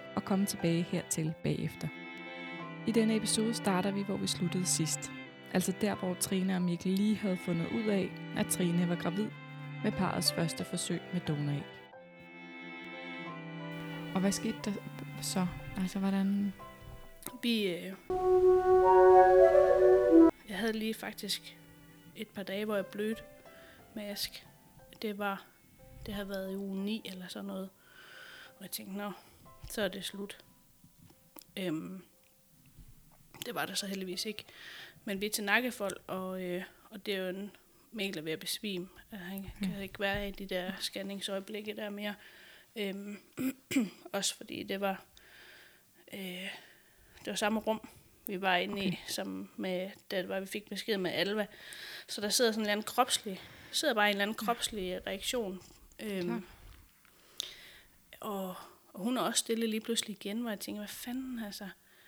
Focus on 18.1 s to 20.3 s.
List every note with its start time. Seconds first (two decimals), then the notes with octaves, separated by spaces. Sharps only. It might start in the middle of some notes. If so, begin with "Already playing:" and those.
Already playing: F#4
18.40 F#4
18.82 C#5 A#5
19.11 F#5
19.25 F#4
19.40 E5
19.51 D5
19.62 B4 C#5
19.74 D5
20.10 E4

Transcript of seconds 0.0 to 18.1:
og komme tilbage hertil bagefter. I denne episode starter vi, hvor vi sluttede sidst. Altså der, hvor Trine og Mikkel lige havde fundet ud af, at Trine var gravid med parets første forsøg med donoræg. Og hvad skete der så? Altså, hvordan... Vi, øh,